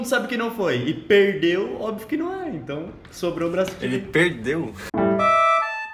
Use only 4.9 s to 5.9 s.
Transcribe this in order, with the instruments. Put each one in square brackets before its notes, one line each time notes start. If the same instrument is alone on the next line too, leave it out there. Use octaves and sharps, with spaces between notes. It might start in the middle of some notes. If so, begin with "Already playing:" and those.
[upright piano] A2 G3
[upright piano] D#5 [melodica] E5 D6
[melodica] A5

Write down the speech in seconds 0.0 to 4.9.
sabe que não foi. E perdeu, óbvio que não é. Então, sobrou o braço Ele direito. perdeu?